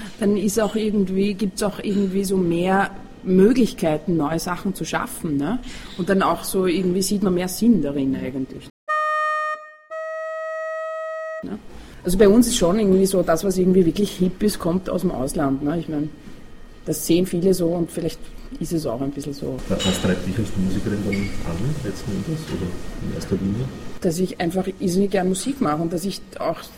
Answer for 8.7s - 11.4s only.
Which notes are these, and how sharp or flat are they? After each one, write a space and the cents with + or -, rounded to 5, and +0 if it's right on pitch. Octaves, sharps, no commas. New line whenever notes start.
D#5 -20
D#5 +45